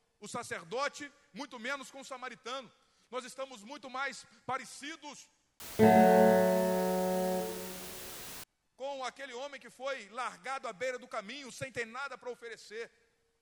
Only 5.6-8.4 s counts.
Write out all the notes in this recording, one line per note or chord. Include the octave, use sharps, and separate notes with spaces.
F#3 A3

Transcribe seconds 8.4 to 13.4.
com aquele homem que foi largado à beira do caminho, sem ter nada para oferecer,